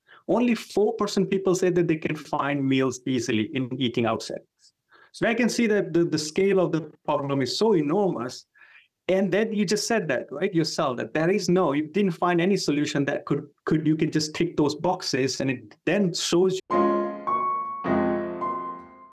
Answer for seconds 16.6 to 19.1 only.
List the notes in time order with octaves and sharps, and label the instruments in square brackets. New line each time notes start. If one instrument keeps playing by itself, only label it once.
[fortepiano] F3 G#3 C#4 F4 [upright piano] C6
[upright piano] C#6
[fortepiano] F2 C3 F3 G#3 C4
[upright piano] C6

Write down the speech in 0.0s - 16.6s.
only 4% people say that they can find meals easily in eating out settings. So I can see that the, the scale of the problem is so enormous. And then you just said that, right, yourself, that there is no, you didn't find any solution that could could you can just tick those boxes and it then shows